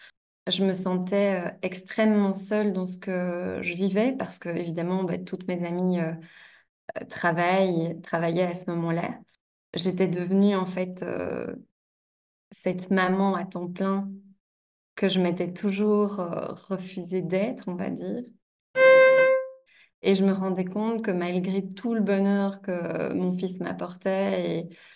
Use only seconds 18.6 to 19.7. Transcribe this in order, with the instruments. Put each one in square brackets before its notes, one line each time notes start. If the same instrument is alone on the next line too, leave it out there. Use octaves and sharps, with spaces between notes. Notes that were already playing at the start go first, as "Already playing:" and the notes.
[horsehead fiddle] C5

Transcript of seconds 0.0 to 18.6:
Je me sentais euh, extrêmement seule dans ce que je vivais parce que, évidemment, bah, toutes mes amies euh, travaillent, travaillaient à ce moment-là. J'étais devenue, en fait, euh, cette maman à temps plein que je m'étais toujours euh, refusé d'être, on va dire.